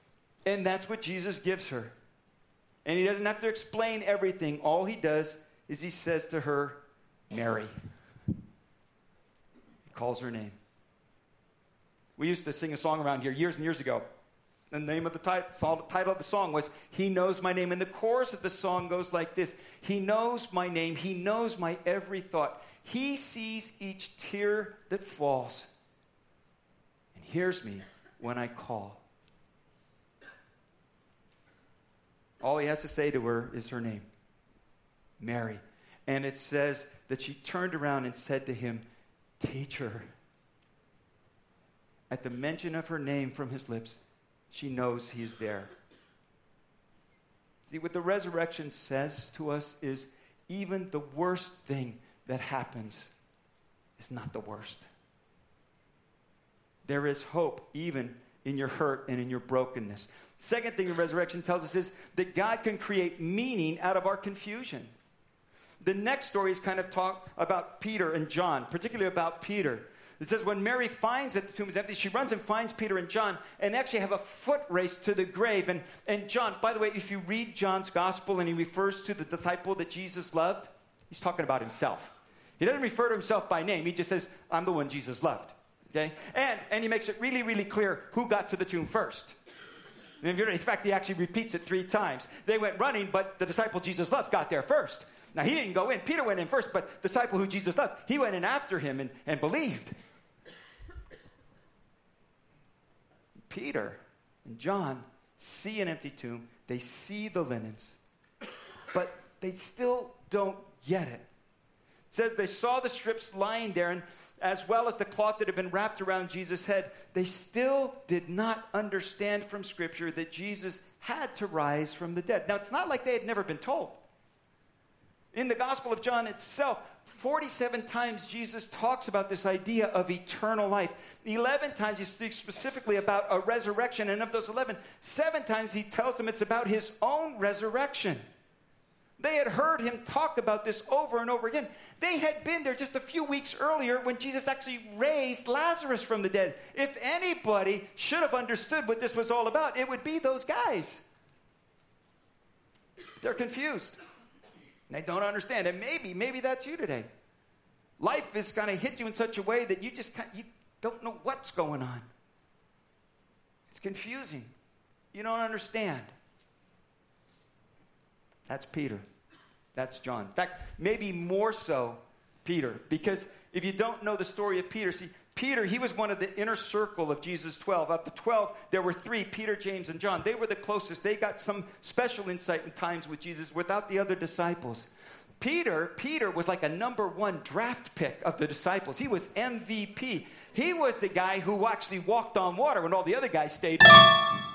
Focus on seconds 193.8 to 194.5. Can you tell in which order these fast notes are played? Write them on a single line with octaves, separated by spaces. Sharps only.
A5 E5 D6 C#6